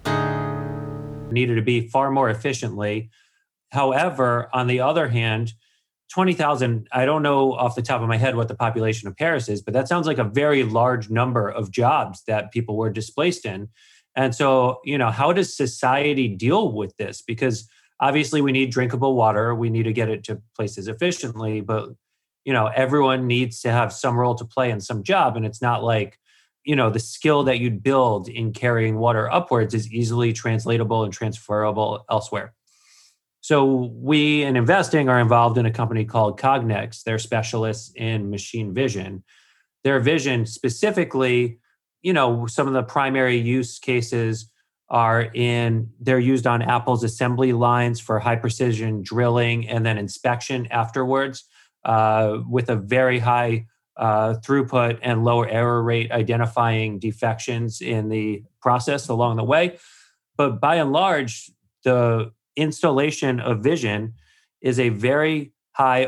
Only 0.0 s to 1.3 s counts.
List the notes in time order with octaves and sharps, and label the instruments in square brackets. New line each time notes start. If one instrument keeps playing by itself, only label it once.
[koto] A2 D3 D#4 G#4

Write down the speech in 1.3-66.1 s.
needed to be far more efficiently. However, on the other hand, 20,000, I don't know off the top of my head what the population of Paris is, but that sounds like a very large number of jobs that people were displaced in. And so, you know, how does society deal with this? Because obviously we need drinkable water, we need to get it to places efficiently, but you know everyone needs to have some role to play in some job. And it's not like you know the skill that you'd build in carrying water upwards is easily translatable and transferable elsewhere. So we in investing are involved in a company called cognex. They're specialists in machine vision. Their vision specifically you know some of the primary use cases are in they're used on apple's assembly lines for high precision drilling and then inspection afterwards uh, with a very high uh, throughput and lower error rate, identifying defections in the process along the way. But by and large, the installation of vision is a very high